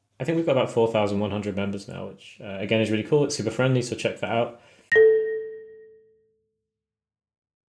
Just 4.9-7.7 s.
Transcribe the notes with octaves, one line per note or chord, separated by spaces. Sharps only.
A4 A#6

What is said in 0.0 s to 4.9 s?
I think we've got about four thousand one hundred members now, which uh, again is really cool. It's super friendly, so check that out.